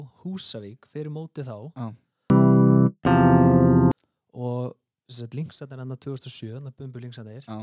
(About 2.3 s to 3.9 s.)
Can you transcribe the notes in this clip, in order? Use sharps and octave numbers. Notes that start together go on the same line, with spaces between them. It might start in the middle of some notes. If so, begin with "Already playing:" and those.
Already playing: C3 E3 G3
E2 C3 F3